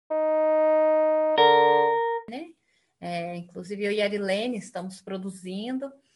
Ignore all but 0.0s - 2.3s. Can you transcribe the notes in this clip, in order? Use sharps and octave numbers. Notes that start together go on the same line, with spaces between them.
D#4
D3 A#4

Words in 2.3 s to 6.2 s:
né? É, inclusive eu e a Arilene estamos produzindo.